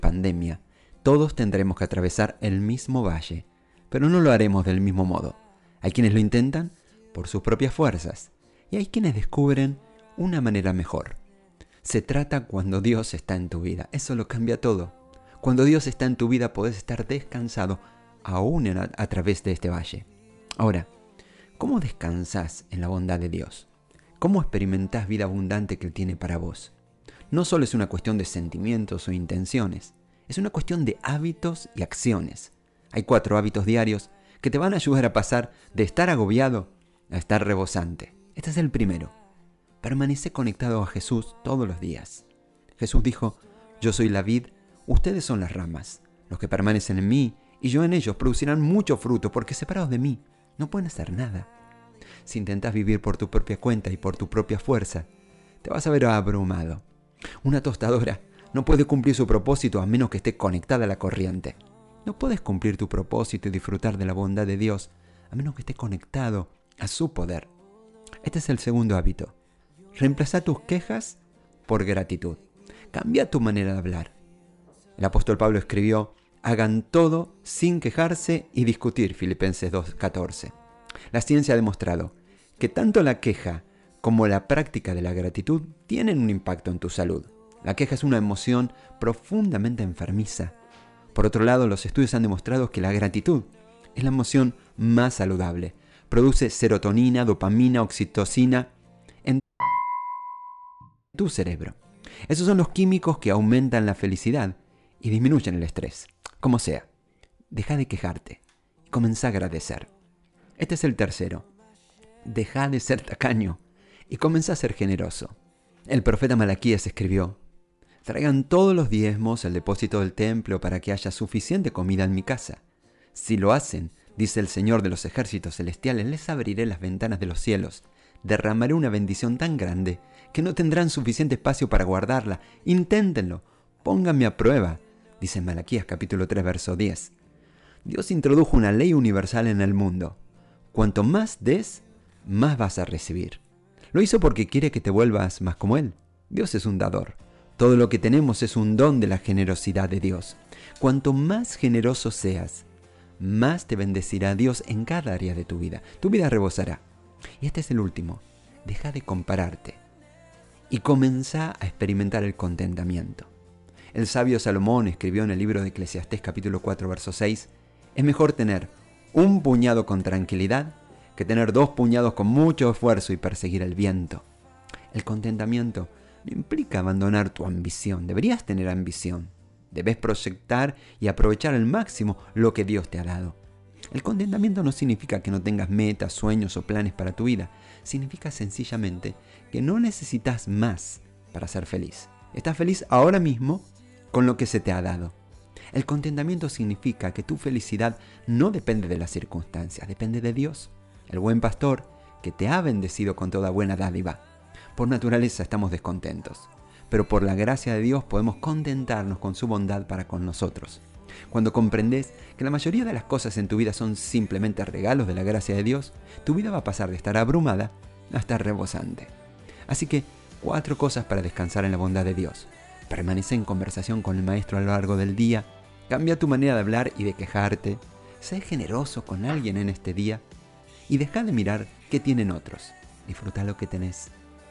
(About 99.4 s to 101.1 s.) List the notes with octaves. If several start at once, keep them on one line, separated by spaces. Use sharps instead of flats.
B5 C6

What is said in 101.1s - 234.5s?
tu cerebro. Esos son los químicos que aumentan la felicidad y disminuyen el estrés. Como sea, deja de quejarte y comienza a agradecer. Este es el tercero. Deja de ser tacaño y comienza a ser generoso. El profeta Malaquías escribió, Traigan todos los diezmos al depósito del templo para que haya suficiente comida en mi casa. Si lo hacen, dice el Señor de los ejércitos celestiales, les abriré las ventanas de los cielos, derramaré una bendición tan grande que no tendrán suficiente espacio para guardarla. Inténtenlo, pónganme a prueba, dice Malaquías capítulo 3 verso 10. Dios introdujo una ley universal en el mundo. Cuanto más des, más vas a recibir. Lo hizo porque quiere que te vuelvas más como Él. Dios es un dador. Todo lo que tenemos es un don de la generosidad de Dios. Cuanto más generoso seas, más te bendecirá Dios en cada área de tu vida. Tu vida rebosará. Y este es el último. Deja de compararte y comienza a experimentar el contentamiento. El sabio Salomón escribió en el libro de Eclesiastés capítulo 4 verso 6, es mejor tener un puñado con tranquilidad que tener dos puñados con mucho esfuerzo y perseguir el viento. El contentamiento no implica abandonar tu ambición, deberías tener ambición. Debes proyectar y aprovechar al máximo lo que Dios te ha dado. El contentamiento no significa que no tengas metas, sueños o planes para tu vida. Significa sencillamente que no necesitas más para ser feliz. Estás feliz ahora mismo con lo que se te ha dado. El contentamiento significa que tu felicidad no depende de las circunstancias, depende de Dios, el buen pastor que te ha bendecido con toda buena dádiva. Por naturaleza estamos descontentos, pero por la gracia de Dios podemos contentarnos con su bondad para con nosotros. Cuando comprendes que la mayoría de las cosas en tu vida son simplemente regalos de la gracia de Dios, tu vida va a pasar de estar abrumada a estar rebosante. Así que, cuatro cosas para descansar en la bondad de Dios. Permanece en conversación con el Maestro a lo largo del día, Cambia tu manera de hablar y de quejarte. Sé generoso con alguien en este día y deja de mirar qué tienen otros. Disfruta lo que tenés.